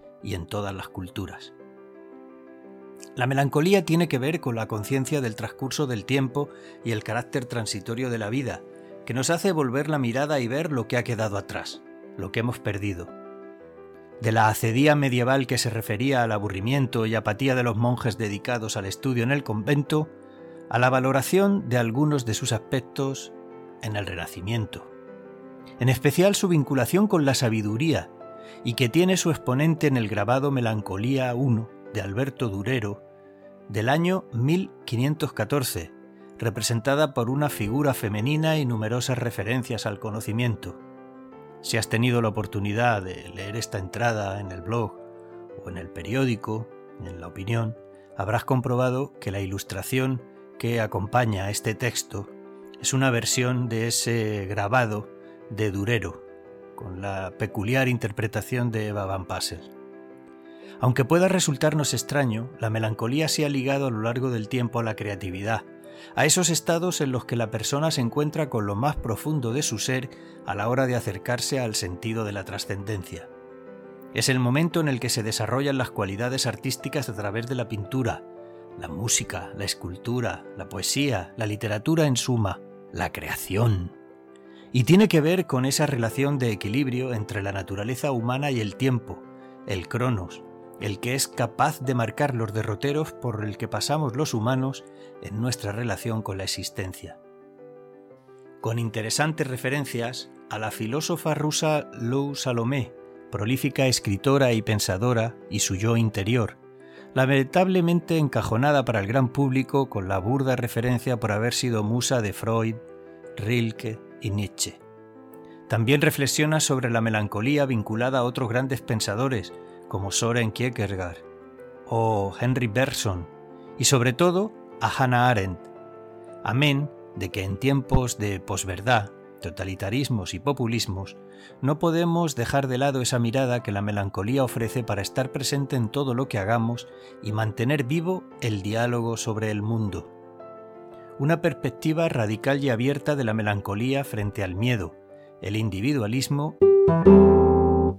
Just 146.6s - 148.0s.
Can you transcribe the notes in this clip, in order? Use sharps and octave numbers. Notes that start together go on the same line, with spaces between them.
G4
E3
E2 G3 C4 G4 A4 A5